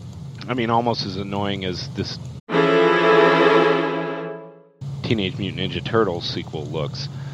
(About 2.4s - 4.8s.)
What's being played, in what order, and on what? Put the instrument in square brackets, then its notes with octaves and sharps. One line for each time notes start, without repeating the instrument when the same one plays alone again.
[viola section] E3 F3 C#4 E4 G#4 A4